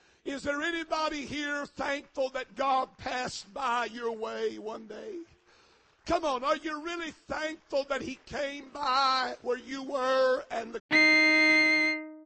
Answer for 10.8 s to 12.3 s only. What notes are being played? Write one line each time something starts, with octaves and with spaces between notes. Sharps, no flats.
D#4 C7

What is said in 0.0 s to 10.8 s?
Is there anybody here thankful that God passed by your way one day? Come on, are you really thankful that He came by where you were and the